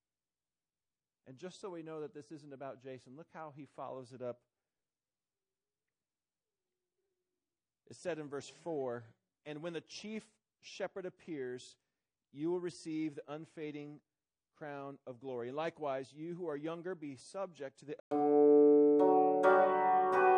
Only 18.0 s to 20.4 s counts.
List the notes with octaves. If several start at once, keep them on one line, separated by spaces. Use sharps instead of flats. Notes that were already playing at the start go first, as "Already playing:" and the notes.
D3
F#3
F#3 G3 F#4
F#4 G4 B4 A5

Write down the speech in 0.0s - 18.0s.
And just so we know that this isn't about Jason, look how he follows it up. It said in verse 4 And when the chief shepherd appears, you will receive the unfading crown of glory. Likewise, you who are younger, be subject to the